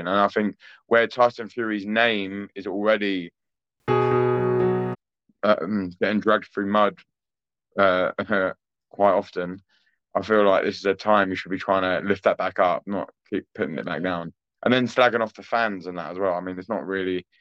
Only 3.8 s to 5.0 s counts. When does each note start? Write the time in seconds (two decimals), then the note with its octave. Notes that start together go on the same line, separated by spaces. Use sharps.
3.88 B2 G#4
4.11 B2
4.36 F#3
4.60 F#3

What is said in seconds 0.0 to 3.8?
And I think where Tyson Fury's name is already